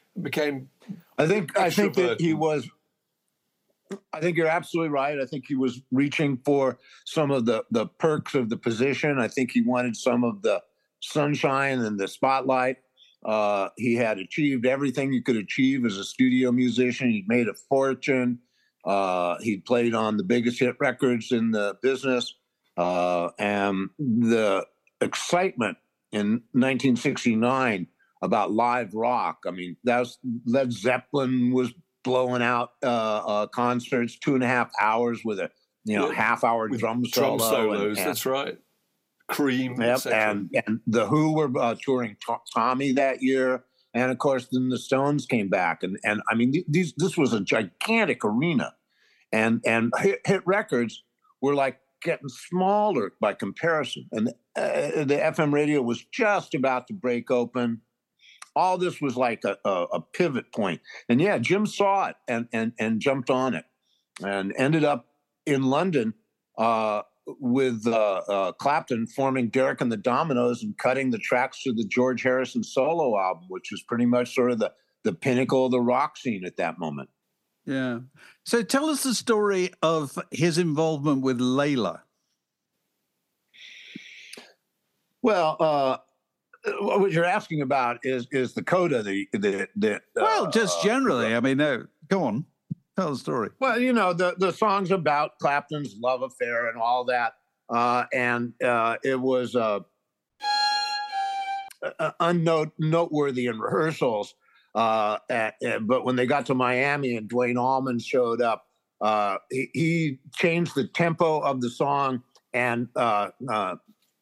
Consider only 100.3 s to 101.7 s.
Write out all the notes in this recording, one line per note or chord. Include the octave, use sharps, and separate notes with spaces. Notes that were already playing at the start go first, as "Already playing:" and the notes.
G#5 F6
G5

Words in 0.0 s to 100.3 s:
became. I think I think that he was. I think you're absolutely right. I think he was reaching for some of the the perks of the position. I think he wanted some of the sunshine and the spotlight. Uh, he had achieved everything you could achieve as a studio musician. He'd made a fortune. Uh, he'd played on the biggest hit records in the business. Uh, and the excitement in 1969 about live rock. I mean, that was Led Zeppelin was blowing out uh, uh, concerts two and a half hours with a you know yeah. half hour drum solo. Solos. And, that's right. Cream, Yep, and and the Who were uh, touring To- Tommy that year, and of course then the Stones came back, and and I mean th- these this was a gigantic arena, and and hit, hit records were like getting smaller by comparison, and uh, the FM radio was just about to break open. All this was like a, a, a pivot point, and yeah, Jim saw it and and and jumped on it, and ended up in London. Uh, with uh, uh, Clapton forming Derek and the Dominos and cutting the tracks to the George Harrison solo album, which was pretty much sort of the, the pinnacle of the rock scene at that moment. Yeah. So tell us the story of his involvement with Layla. Well, uh, what you're asking about is is the coda, the the, the uh, Well, just generally. I mean, no, go on. Tell the story. Well, you know, the, the song's about Clapton's love affair and all that. Uh, and uh, it was uh,